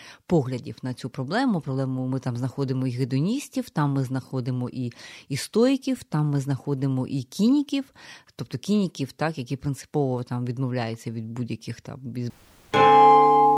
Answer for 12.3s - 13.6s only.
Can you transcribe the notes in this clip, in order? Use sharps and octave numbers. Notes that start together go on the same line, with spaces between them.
D3 C4 G#5 C6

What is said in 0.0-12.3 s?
поглядів на цю проблему. Проблему ми там знаходимо і гедоністів, там ми знаходимо і і стоїків, там ми знаходимо і кініків, тобто кініків, так які принципово там відмовляються від будь-яких там